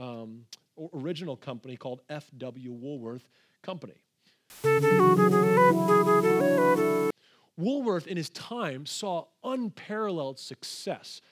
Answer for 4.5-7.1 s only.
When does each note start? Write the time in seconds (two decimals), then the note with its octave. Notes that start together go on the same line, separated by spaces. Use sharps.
4.64 C#3 A4
4.77 D3 A4
4.91 F#3
4.99 E3 F#4
5.17 F#3 G#4
5.31 G#4
5.43 A4
5.57 B4
5.70 E4
5.88 G#4
6.05 G#4
6.22 F#4 A4
6.31 E4
6.39 D4 C#5
6.47 E4
6.58 B4
6.76 E4 A4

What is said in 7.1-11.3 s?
Woolworth, in his time, saw unparalleled success.